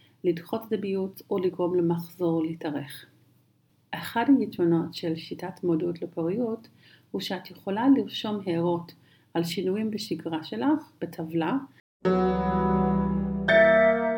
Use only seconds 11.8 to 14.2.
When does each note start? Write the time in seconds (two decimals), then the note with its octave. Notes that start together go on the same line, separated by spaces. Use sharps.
12.05 C#2 E3 F#3 G3 B3
13.48 A#3 E5 G6 A6 C#7